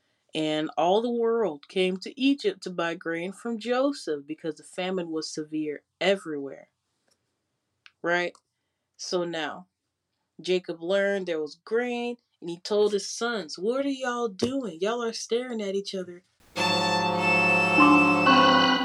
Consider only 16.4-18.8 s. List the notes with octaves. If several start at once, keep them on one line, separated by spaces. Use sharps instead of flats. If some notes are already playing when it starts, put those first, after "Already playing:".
G#2 F3 F#3 A5
A4 E7
D4 C6 D6
C4 B4 C5 B5 C#6 F#6